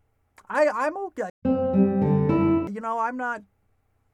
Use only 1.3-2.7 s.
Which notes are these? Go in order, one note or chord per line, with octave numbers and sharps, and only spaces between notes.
C4
G3
D3
E4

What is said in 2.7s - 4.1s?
You know, I'm not.